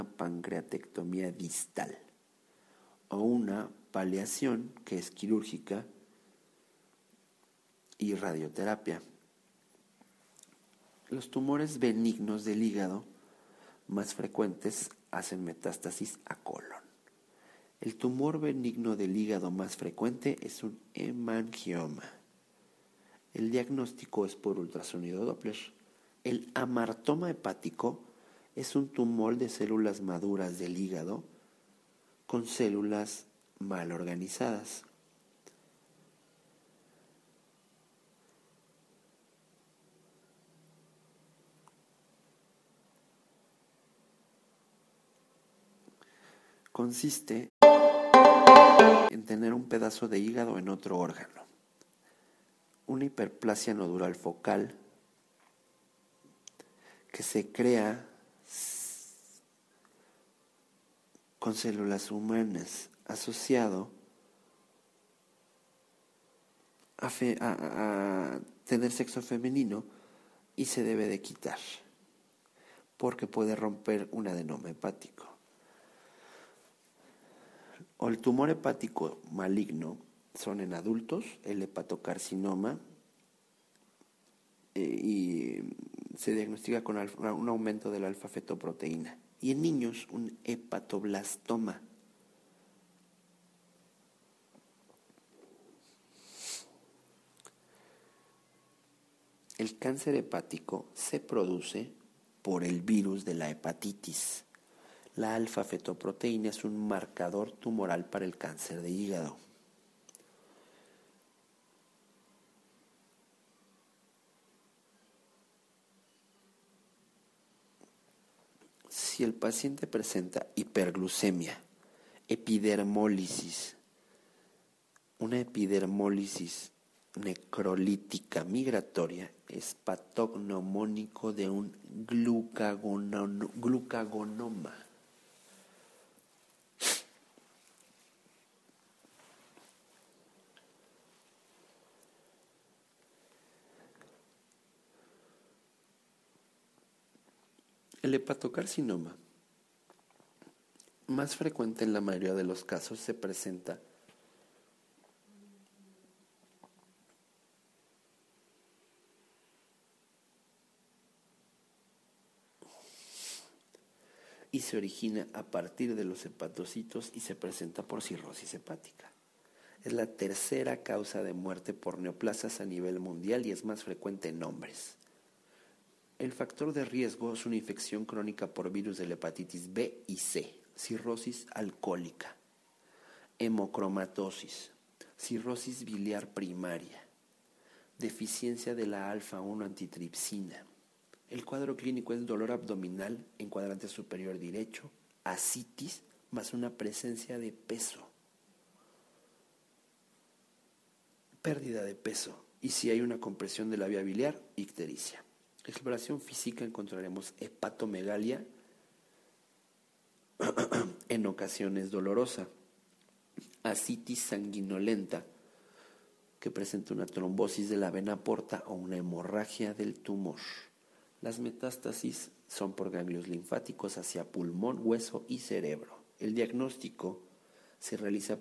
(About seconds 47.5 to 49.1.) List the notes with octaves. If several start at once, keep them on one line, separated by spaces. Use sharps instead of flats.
D4
C4
D4
C4
D4
A3